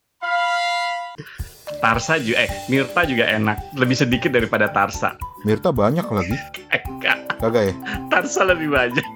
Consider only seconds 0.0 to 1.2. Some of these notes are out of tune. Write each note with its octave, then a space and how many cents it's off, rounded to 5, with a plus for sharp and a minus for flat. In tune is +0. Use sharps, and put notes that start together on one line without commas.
F5 +0 B5 +0